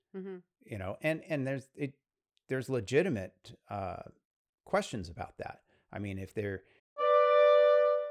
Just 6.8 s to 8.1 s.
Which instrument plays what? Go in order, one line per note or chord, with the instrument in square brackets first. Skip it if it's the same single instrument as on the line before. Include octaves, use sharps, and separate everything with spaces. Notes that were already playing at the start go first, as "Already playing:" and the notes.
[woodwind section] B4 D5